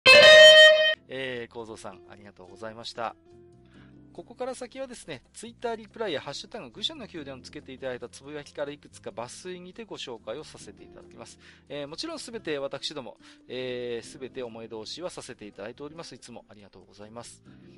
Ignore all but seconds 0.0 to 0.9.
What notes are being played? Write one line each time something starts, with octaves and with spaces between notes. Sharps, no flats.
C5
D5
D#5